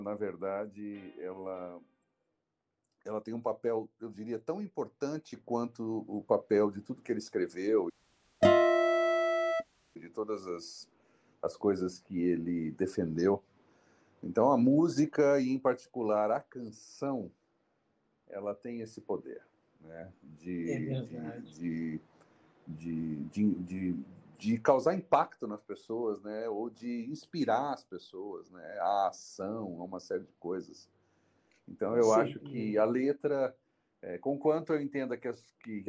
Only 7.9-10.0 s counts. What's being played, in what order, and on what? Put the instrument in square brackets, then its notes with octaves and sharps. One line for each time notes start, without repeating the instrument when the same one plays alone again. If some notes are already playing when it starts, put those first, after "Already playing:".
[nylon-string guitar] F4 D#5 [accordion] E5